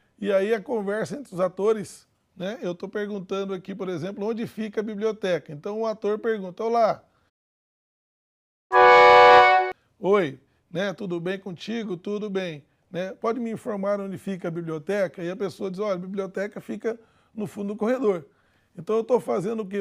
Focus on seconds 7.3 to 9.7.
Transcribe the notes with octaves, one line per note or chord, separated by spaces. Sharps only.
F#4 B4 D5 G#5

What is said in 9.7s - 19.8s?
oi, né? Tudo bem contigo? Tudo bem. Né? Pode me informar onde fica a biblioteca? E a pessoa diz: Olha, a biblioteca fica no fundo do corredor. Então eu estou fazendo o quê?